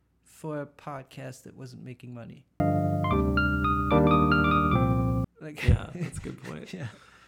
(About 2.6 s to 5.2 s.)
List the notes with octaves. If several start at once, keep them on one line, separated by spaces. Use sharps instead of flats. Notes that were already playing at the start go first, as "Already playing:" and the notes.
Already playing: G2 D3 F3 D#5 F5
C6
D2 C3 G3 D4 D6
F6
D#6
D#2 D#3 G3 A#3 D4 D6
D6
D#6
F6
D6
D#6
C2 A#2 F3 C4 D6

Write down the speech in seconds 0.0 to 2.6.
for a podcast that wasn't making money.